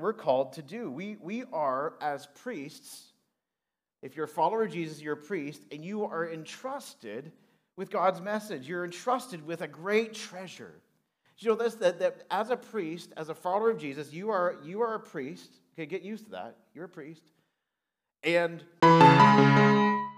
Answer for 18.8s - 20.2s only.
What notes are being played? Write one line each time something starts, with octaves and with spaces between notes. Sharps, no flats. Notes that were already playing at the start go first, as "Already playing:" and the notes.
E3 B5
C#3 A5
G#3 B5
C#3
G#3